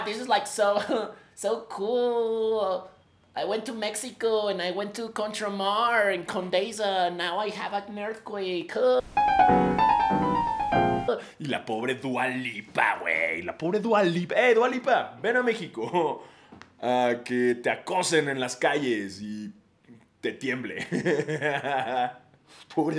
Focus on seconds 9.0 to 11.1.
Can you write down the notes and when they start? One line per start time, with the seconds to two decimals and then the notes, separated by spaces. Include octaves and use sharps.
9.17 G#5
9.28 G5
9.39 F#5 G#5
9.47 D#2 C#3 F#3 B3
9.79 A5 B5
9.89 G#5 A#5
9.99 G5 A5
10.10 G2 D#3 F#3 B3
10.22 B5
10.35 A#5
10.47 A5
10.60 G#5
10.72 C2 A#2 F3 G#3 F5 G5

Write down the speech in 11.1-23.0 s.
Y la pobre Dualipa, güey. La pobre Dualipa. Eh, Dualipa, ven a México. A que te acosen en las calles y te tiemble. pobre